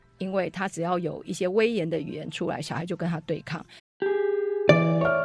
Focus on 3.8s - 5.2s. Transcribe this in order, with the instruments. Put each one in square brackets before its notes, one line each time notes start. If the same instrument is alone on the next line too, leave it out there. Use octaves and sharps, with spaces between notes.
[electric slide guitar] G4 G#4
[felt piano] E3 [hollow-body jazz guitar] D5
[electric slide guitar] C#5 [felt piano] E5 F6